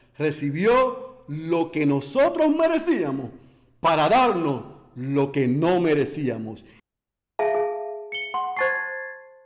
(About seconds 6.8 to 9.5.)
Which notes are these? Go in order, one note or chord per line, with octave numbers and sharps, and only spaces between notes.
G#4 E5 F5 A5
G#4
C#7 G7
F#5 C6
C5 A5 C#6 G#6 A6 C7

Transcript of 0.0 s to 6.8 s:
recibió lo que nosotros merecíamos para darnos lo que no merecíamos